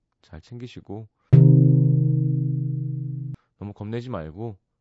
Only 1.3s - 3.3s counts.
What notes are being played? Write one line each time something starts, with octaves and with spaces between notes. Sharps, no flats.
C3 D#3